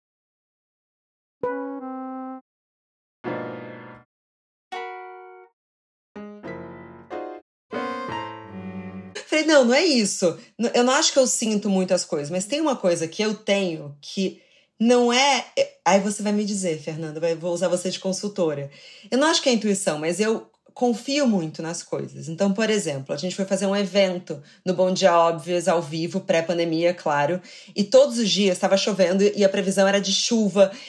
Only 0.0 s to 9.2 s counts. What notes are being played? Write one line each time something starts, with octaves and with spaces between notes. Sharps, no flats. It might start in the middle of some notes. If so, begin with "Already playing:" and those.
C#4 B4
C4
G#2 B2 F3 A#3 D4 D#4
F#4 A#4 B5
G#3
F#1 F3 E4 A#4 B6
D#4 F4 F#4 G#4 C5 D5
A#3 B3 C#4 C5
A2 A#5
G2 F#3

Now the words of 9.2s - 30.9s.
Falei, não, não é isso. Eu não acho que eu sinto muitas coisas, mas tem uma coisa que eu tenho que não é. Aí você vai me dizer, Fernanda, vou usar você de consultora. Eu não acho que é intuição, mas eu confio muito nas coisas. Então, por exemplo, a gente foi fazer um evento no Bom Dia Óbvios, ao vivo, pré-pandemia, claro, e todos os dias estava chovendo e a previsão era de chuva,